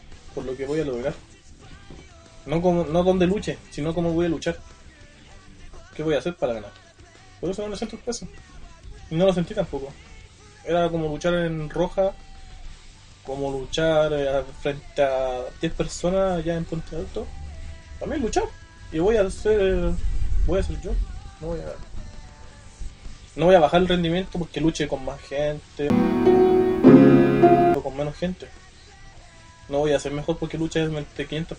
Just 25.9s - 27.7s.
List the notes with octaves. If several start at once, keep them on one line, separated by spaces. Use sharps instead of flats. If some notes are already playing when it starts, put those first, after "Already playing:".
Already playing: A2 F#3 B3 F#4
F#4
C#3 F3 G#3 C4
F4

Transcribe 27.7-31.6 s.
o con menos gente. No voy a ser mejor porque luche entre 500